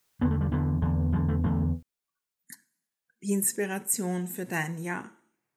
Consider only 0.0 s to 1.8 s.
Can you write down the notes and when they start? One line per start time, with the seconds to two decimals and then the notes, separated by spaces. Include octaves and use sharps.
0.21 E2 B3
0.25 D3
0.31 A3
0.41 G3
0.51 E2 D3 E3
0.82 E2 D3
1.12 E2 D3 G3
1.29 A3
1.44 E2 D3 A3